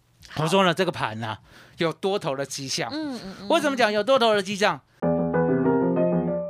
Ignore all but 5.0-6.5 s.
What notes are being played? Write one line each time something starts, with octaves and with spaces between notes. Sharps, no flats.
E2 D5
E2
E2 B4
C3
C3 A#4
F3
F3 D#5
E2
D5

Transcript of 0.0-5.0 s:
我说呢，这个盘呢、有多头的迹象。嗯嗯嗯为什么讲有多头的迹象？